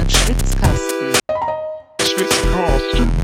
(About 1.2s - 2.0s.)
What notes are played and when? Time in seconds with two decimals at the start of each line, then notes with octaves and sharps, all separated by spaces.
1.29 D#5
1.35 B5
1.42 A#5
1.48 D#5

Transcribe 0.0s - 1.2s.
Schwitzkasten.